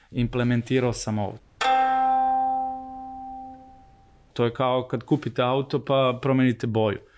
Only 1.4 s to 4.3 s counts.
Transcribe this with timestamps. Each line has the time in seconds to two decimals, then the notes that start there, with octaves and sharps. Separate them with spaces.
1.61 A3 C4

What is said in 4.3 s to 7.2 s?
To je kao kad kupite auto pa promenite boju.